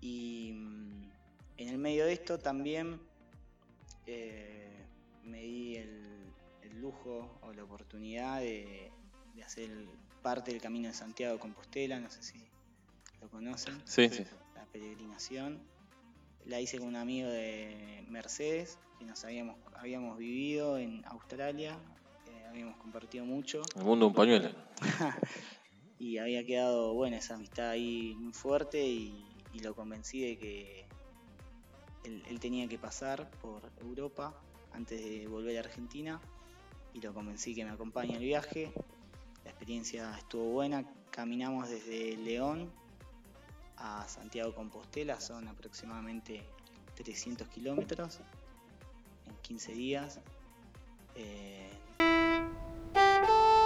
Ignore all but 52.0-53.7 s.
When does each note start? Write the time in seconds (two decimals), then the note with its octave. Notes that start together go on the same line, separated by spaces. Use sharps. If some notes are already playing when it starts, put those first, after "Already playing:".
Already playing: E4
52.95 G4
53.25 A4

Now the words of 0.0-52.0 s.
Y mm, en el medio de esto también eh, me di el, lujo o la oportunidad de, de hacer el, parte del Camino de Santiago de Compostela, no sé si lo conocen. Sí, sí. La peregrinación. La hice con un amigo de Mercedes, que nos habíamos, habíamos vivido en Australia, eh, habíamos compartido mucho. El mundo un pañuelo. y había quedado, buena esa amistad ahí muy fuerte y, lo convencí de que él, tenía que pasar por Europa antes de volver a Argentina y lo convencí que me acompañe al viaje la experiencia estuvo buena. Caminamos desde León a Santiago Compostela, son aproximadamente 300 kilómetros en 15 días. Eh,